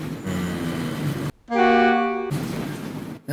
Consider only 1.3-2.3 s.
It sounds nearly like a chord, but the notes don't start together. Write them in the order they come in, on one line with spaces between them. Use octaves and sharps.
A#3 G4 F#4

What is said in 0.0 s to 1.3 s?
うー